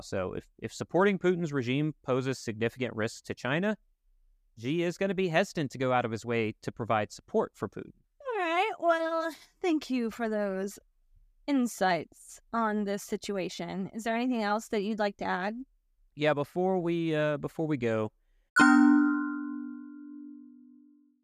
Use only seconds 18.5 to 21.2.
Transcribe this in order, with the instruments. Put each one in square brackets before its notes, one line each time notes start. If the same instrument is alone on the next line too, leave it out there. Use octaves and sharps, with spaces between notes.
[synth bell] B3 D4 C6 F6 F#6